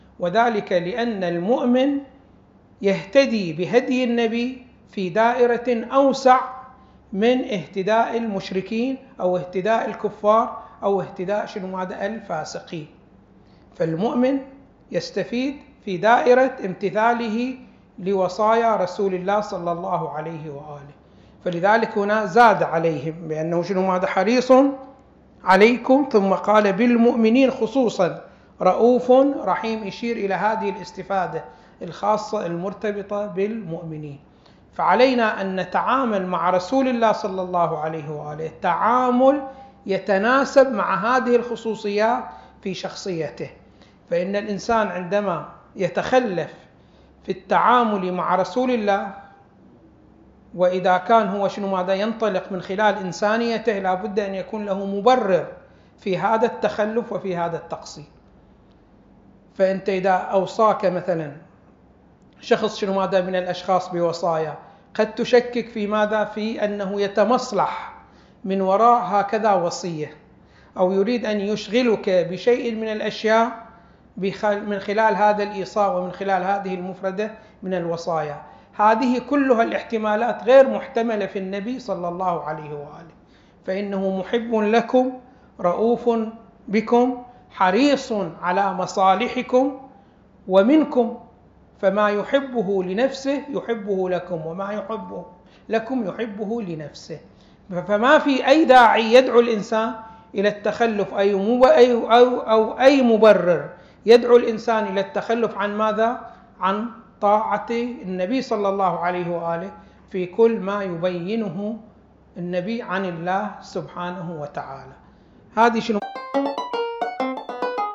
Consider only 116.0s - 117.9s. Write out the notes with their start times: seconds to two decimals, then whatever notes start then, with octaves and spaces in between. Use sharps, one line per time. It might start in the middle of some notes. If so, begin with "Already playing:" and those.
116.02 G5
116.15 C5
116.34 C#4
116.46 A5
116.58 B5
116.73 A#4
117.01 F#5
117.20 C4
117.37 A5
117.49 B3
117.62 B4
117.78 G#4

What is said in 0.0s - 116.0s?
وذلك لأن المؤمن يهتدي بهدي النبي في دائرة أوسع من اهتداء المشركين أو اهتداء الكفار أو اهتداء شنو الفاسقين. فالمؤمن يستفيد في دائرة امتثاله لوصايا رسول الله صلى الله عليه وآله. فلذلك هنا زاد عليهم بأنه شنو ماذا حريص عليكم ثم قال بالمؤمنين خصوصا. رؤوف رحيم يشير إلى هذه الاستفادة الخاصة المرتبطة بالمؤمنين. فعلينا أن نتعامل مع رسول الله صلى الله عليه وآله. تعامل يتناسب مع هذه الخصوصيات في شخصيته. فإن الإنسان عندما يتخلف في التعامل مع رسول الله وإذا كان هو شنو ماذا ينطلق من خلال إنسانيته لابد أن يكون له مبرر في هذا التخلف وفي هذا التقصير. فأنت إذا أوصاك مثلا شخص شنو ماذا من الأشخاص بوصايا قد تشكك في ماذا؟ في أنه يتمصلح من وراء هكذا وصية أو يريد أن يشغلك بشيء من الأشياء من خلال هذا الإيصاء ومن خلال هذه المفردة من الوصايا. هذه كلها الاحتمالات غير محتملة في النبي صلى الله عليه وآله. فإنه محب لكم رؤوف بكم حريص على مصالحكم ومنكم. فما يحبه لنفسه يحبه لكم وما يحبه لكم يحبه لنفسه. فما في أي داعي يدعو الإنسان إلى التخلف أي أو أي مبرر. يدعو الإنسان إلى التخلف عن ماذا؟ عن طاعة النبي صلى الله عليه وآله في كل ما يبينه النبي عن الله سبحانه وتعالى. هذه شنو